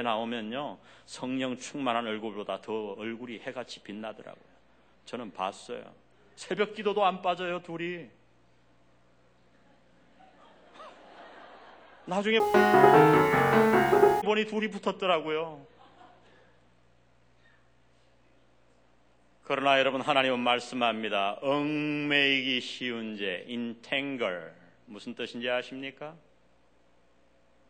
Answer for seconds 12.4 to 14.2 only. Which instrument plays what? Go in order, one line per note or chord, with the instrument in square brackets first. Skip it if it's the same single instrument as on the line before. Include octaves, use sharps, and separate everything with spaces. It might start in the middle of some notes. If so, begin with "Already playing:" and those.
Already playing: [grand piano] G#4
[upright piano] G#3 [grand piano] F#4
[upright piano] C#3 [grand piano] F#4
[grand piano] G#4
[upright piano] D#3 [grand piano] A4
[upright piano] F#2
F#1
A3
[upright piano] C#2 [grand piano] F#4
[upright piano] C#2 [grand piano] G#4
[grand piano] G#4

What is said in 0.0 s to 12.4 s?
나오면요. 성령 충만한 얼굴보다 더 얼굴이 해같이 빛나더라고요. 저는 봤어요. 새벽 기도도 안 빠져요, 둘이. 나중에